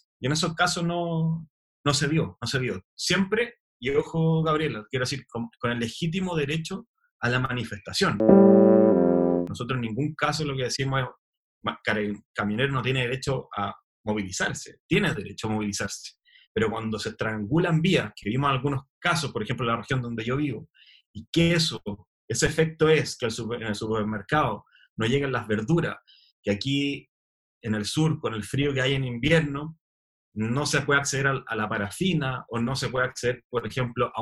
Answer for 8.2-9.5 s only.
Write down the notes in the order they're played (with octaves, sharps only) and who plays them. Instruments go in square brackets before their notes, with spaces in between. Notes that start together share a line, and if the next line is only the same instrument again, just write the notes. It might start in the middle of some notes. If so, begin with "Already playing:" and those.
Already playing: [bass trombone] A2
[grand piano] G3
[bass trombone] F2